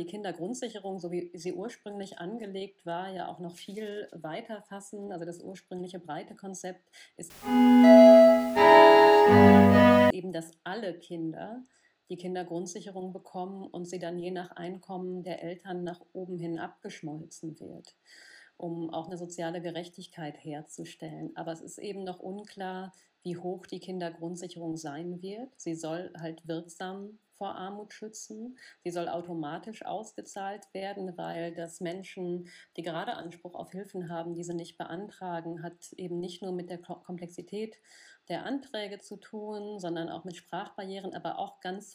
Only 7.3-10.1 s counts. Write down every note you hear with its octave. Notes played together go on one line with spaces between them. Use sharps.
B3 G#4
E5
D4 E4 G#4 A#5
G2 B3
B3 D#5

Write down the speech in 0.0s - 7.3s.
Kindergrundsicherung, so wie sie ursprünglich angelegt war, ja auch noch viel weiter fassen. Also das ursprüngliche breite Konzept ist